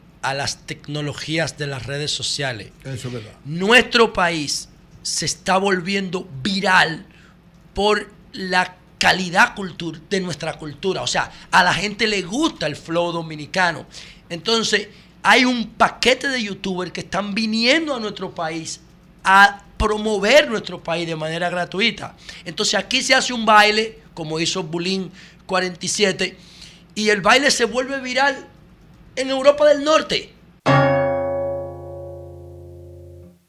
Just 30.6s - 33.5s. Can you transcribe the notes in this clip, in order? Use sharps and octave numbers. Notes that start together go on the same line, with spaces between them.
F2 C#3 C#5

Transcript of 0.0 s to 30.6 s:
a las tecnologías de las redes sociales. Eso es verdad. Nuestro país se está volviendo viral por la calidad cultur- de nuestra cultura. O sea, a la gente le gusta el flow dominicano. Entonces, hay un paquete de youtubers que están viniendo a nuestro país a promover nuestro país de manera gratuita. Entonces, aquí se hace un baile, como hizo Bulín 47, y el baile se vuelve viral en Europa del Norte.